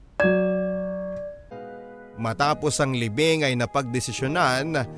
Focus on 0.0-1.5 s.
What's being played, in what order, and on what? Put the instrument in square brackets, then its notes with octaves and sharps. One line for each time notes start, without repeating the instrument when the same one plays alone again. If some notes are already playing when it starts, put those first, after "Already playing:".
[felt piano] F#3 G#6 [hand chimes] D5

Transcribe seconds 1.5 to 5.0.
Matapos ang libing ay napagdesisyonan